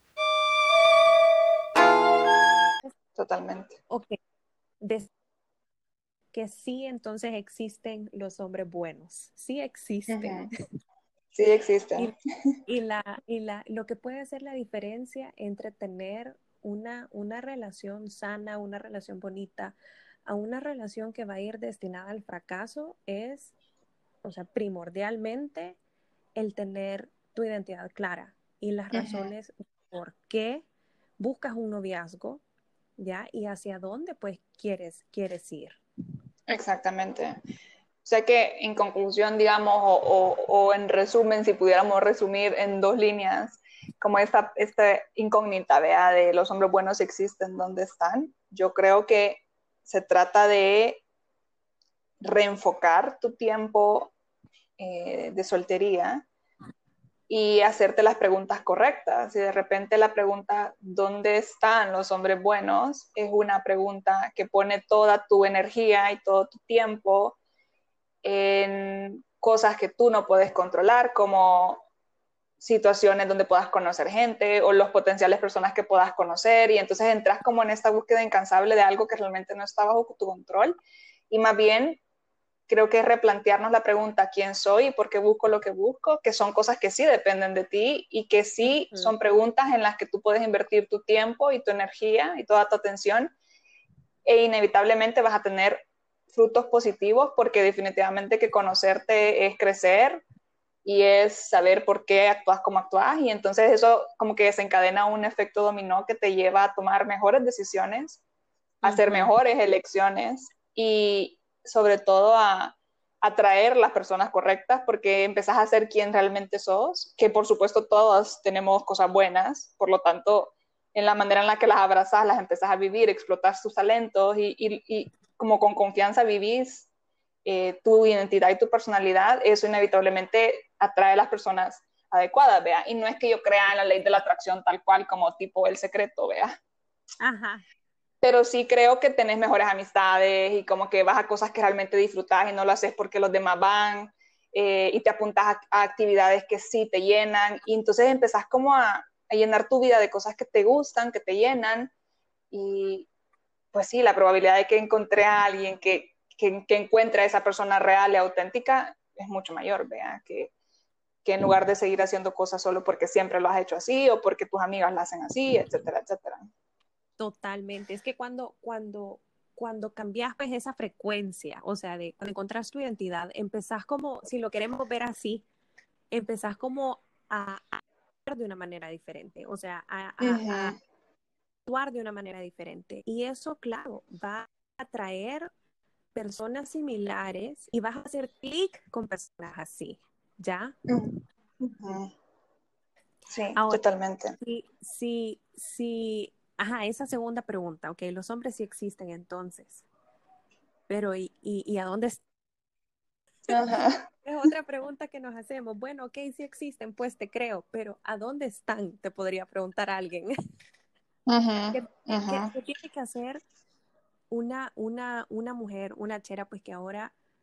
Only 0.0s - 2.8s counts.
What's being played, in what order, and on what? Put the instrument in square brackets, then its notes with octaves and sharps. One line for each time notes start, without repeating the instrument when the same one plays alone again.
[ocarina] D#5 [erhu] D6
[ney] E5
[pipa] E3 B3 F4 [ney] G#4 [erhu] F5 [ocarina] A5
[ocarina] A5 [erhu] G#6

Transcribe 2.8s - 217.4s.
totalmente. Ok. que sí, entonces existen los hombres buenos. Sí existen. Sí existen. Y, la, y la, lo que puede hacer la diferencia entre tener una, una relación sana, una relación bonita, a una relación que va a ir destinada al fracaso es o sea, primordialmente el tener tu identidad clara y las razones por qué buscas un noviazgo, ¿ya? Y hacia dónde, pues, quieres, quieres ir. Exactamente. O sea que, en conclusión, digamos, o, en resumen, si pudiéramos resumir en dos líneas, como esta, esta incógnita, vea, de los hombres buenos existen, ¿dónde están? Yo creo que se trata de reenfocar tu tiempo eh, de soltería y hacerte las preguntas correctas. Y de repente la pregunta, ¿dónde están los hombres buenos? Es una pregunta que pone toda tu energía y todo tu tiempo en cosas que tú no puedes controlar, como situaciones donde puedas conocer gente o los potenciales personas que puedas conocer y entonces entras como en esta búsqueda incansable de algo que realmente no está bajo tu control y más bien creo que es replantearnos la pregunta quién soy y por qué busco lo que busco, que son cosas que sí dependen de ti y que sí son preguntas en las que tú puedes invertir tu tiempo y tu energía y toda tu atención e inevitablemente vas a tener frutos positivos porque definitivamente que conocerte es crecer y es saber por qué actúas como actúas y entonces eso como que desencadena un efecto dominó que te lleva a tomar mejores decisiones, a hacer mejores elecciones y, sobre todo a atraer las personas correctas porque empezás a ser quien realmente sos, que por supuesto todos tenemos cosas buenas, por lo tanto, en la manera en la que las abrazas, las empezás a vivir, explotar sus talentos y, y, como con confianza vivís eh, tu identidad y tu personalidad, eso inevitablemente atrae a las personas adecuadas, vea. Y no es que yo crea en la ley de la atracción tal cual como tipo el secreto, vea. Ajá pero sí creo que tenés mejores amistades y como que vas a cosas que realmente disfrutas y no lo haces porque los demás van eh, y te apuntas a, actividades que sí te llenan y entonces empezás como a, llenar tu vida de cosas que te gustan, que te llenan y pues sí, la probabilidad de que encontré a alguien que, que, encuentre a esa persona real y auténtica es mucho mayor, vea, que, que en lugar de seguir haciendo cosas solo porque siempre lo has hecho así o porque tus amigas lo hacen así, etcétera, etcétera. Totalmente. Es que cuando, cuando, cuando cambias pues esa frecuencia, o sea, de cuando encontrás tu identidad, empezás como, si lo queremos ver así, empezás como a, actuar de una manera diferente, o sea, a, actuar de una manera diferente. Y eso, claro, va a atraer personas similares y vas a hacer clic con personas así, ¿ya? Sí, totalmente. Sí, sí Ajá, esa segunda pregunta, ok, los hombres sí existen entonces, pero ¿y, y, a dónde están? Es otra pregunta que nos hacemos. Bueno, ok, sí existen, pues te creo, pero ¿a dónde están? Te podría preguntar alguien. ¿Qué, tiene que hacer una, una, una mujer, una chera, pues que ahora,